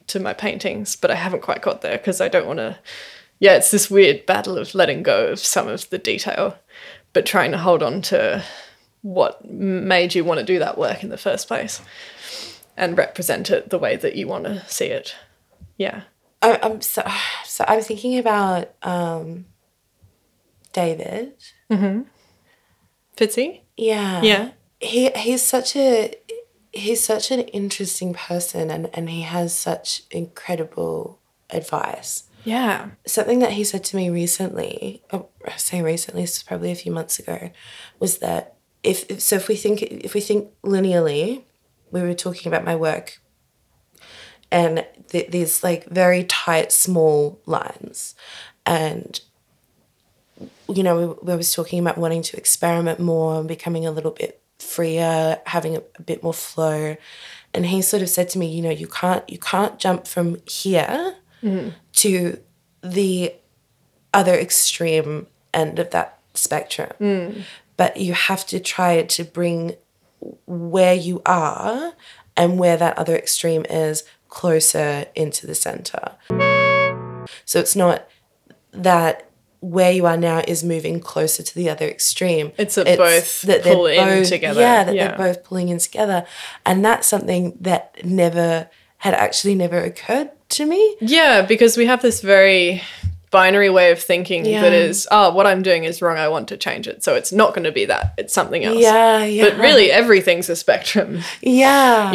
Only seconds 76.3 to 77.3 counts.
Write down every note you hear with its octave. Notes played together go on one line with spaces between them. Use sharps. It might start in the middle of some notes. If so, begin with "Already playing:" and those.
Already playing: B2 F#3 A3
C#5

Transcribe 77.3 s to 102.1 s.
So it's not that where you are now is moving closer to the other extreme. It's that both that pull in together. Yeah, that Yeah. they're both pulling in together. And that's something that never had actually never occurred to me. Yeah, because we have this very binary way of thinking Yeah. that is, oh, what I'm doing is wrong. I want to change it. So it's not going to be that. It's something else. Yeah, yeah. But really, everything's a spectrum, Yeah.